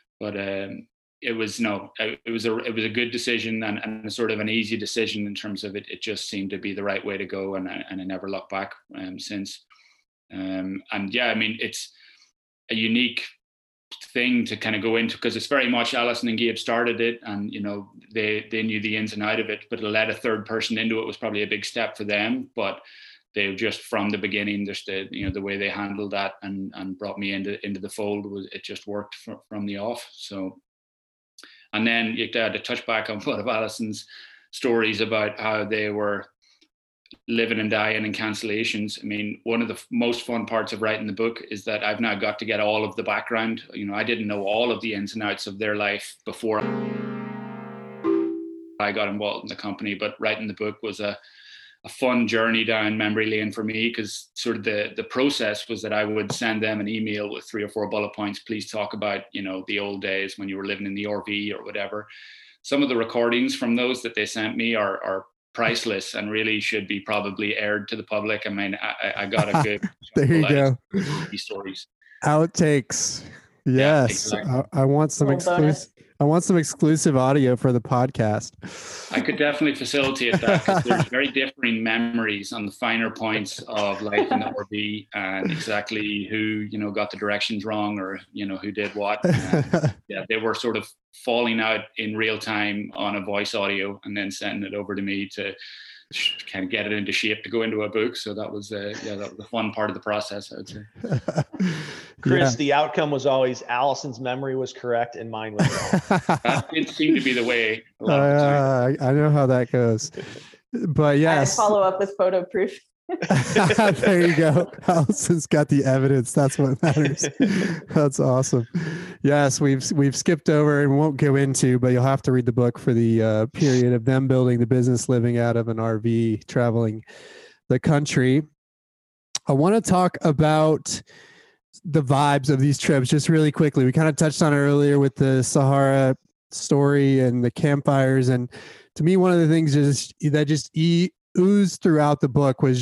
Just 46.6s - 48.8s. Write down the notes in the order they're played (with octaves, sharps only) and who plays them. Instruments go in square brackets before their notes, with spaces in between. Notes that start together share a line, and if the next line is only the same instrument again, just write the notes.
[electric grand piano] C3 G#3 A#3
[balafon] E4 G4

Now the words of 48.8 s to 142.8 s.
I got involved in the company, but writing the book was a a fun journey down memory lane for me because sort of the the process was that I would send them an email with three or four bullet points. Please talk about you know the old days when you were living in the RV or whatever. Some of the recordings from those that they sent me are are priceless and really should be probably aired to the public. I mean, I, I got a good there you go. These stories. Outtakes. Yes, yeah, exactly. I, I, want some exclusive. I want some exclusive audio for the podcast. I could definitely facilitate that because there's very differing memories on the finer points of life in the RV and exactly who you know got the directions wrong or you know who did what. And, yeah, they were sort of falling out in real time on a voice audio and then sending it over to me to kind of get it into shape to go into a book. So that was uh, yeah, that was the fun part of the process. I would say. Chris, yeah. the outcome was always Allison's memory was correct and mine was wrong. that did seem to be the way. Uh, I know how that goes. But yes, follow up with photo proof. there you go. Alison's got the evidence. That's what matters. That's awesome. Yes, we've we've skipped over and won't go into, but you'll have to read the book for the uh, period of them building the business, living out of an RV, traveling the country. I want to talk about the vibes of these trips just really quickly. We kind of touched on it earlier with the Sahara story and the campfires, and to me, one of the things is that just eat oozed throughout the book was